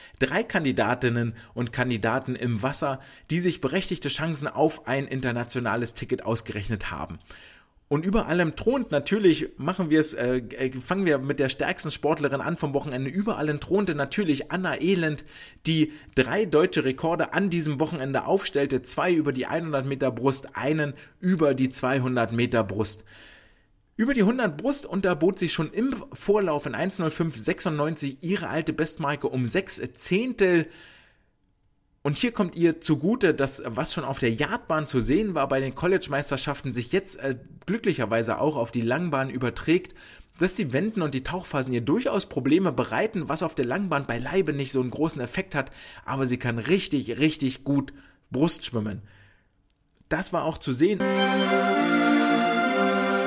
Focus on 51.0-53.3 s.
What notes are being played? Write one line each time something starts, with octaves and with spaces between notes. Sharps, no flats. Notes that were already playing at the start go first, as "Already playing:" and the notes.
Already playing: G3 C4
G5
F5
F3 A#3 D4
G3 C4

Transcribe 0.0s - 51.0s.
drei Kandidatinnen und Kandidaten im Wasser, die sich berechtigte Chancen auf ein internationales Ticket ausgerechnet haben. Und über allem thront natürlich, machen wir es, äh, äh, fangen wir mit der stärksten Sportlerin an vom Wochenende. Über allem thronte natürlich Anna Elend, die drei deutsche Rekorde an diesem Wochenende aufstellte. Zwei über die 100 Meter Brust, einen über die 200 Meter Brust. Über die 100 Brust unterbot sie schon im Vorlauf in 1.05.96 ihre alte Bestmarke um sechs Zehntel. Und hier kommt ihr zugute, dass was schon auf der Yardbahn zu sehen war bei den College-Meisterschaften sich jetzt äh, glücklicherweise auch auf die Langbahn überträgt, dass die Wenden und die Tauchphasen ihr durchaus Probleme bereiten, was auf der Langbahn beileibe nicht so einen großen Effekt hat, aber sie kann richtig, richtig gut Brust schwimmen. Das war auch zu sehen.